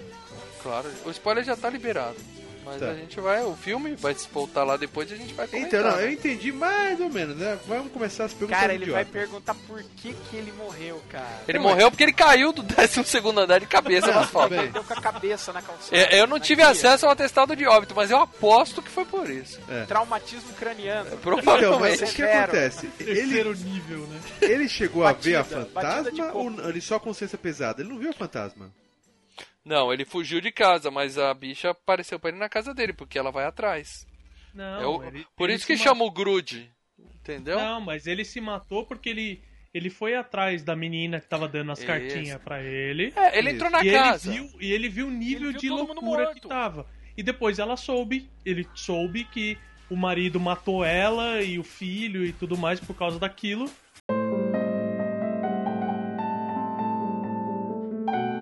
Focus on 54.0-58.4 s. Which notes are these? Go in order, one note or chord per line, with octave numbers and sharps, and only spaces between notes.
A2 C5
G3
C4 D#5
A2
A2 D#5
A2 E5
G3 F#5
A2 G5
F#5
A2 G5
G3
A5
A2
A5
C4
A2 A5
G3
A2 A5
G3
A3
A3
G5
B2 F#5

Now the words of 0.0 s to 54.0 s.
Claro, o spoiler já tá liberado. Mas Tá. a gente vai, o filme vai se voltar lá depois e a gente vai comentar. Então, não, né? eu entendi mais ou menos, né? Vamos começar as perguntas Cara, ele vai idiotas. perguntar por que que ele morreu, cara. Ele morreu porque ele caiu do 12 andar de cabeça asfalto. bem. Ele deu com a cabeça na calçada. É, eu não na tive guia. acesso ao atestado de óbito, mas eu aposto que foi por isso. Traumatismo craniano. Então, mas Provavelmente. o que acontece? Ele, terceiro nível, né? ele chegou a ver a Batida, batida fantasma ou ele só consciência pesada? Ele não viu a fantasma. Não, ele fugiu de casa, mas a bicha apareceu pra ele na casa dele, porque ela vai atrás. Não, É o- ele- por ele isso que chama o Grude. Entendeu? Não, mas ele se matou porque ele, ele foi atrás da menina que tava dando as Isso. cartinhas pra ele. É, ele entrou na e casa. Ele viu, e ele viu o nível viu de loucura que tava. E depois ela soube, ele soube que o marido matou ela e o filho e tudo mais por causa daquilo.